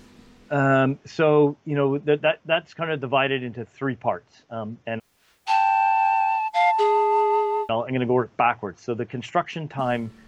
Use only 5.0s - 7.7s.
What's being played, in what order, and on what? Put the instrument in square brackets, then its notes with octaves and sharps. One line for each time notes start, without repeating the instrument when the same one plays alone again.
[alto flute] G5 [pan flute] A5
[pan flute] F5 [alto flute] A5
[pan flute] G#4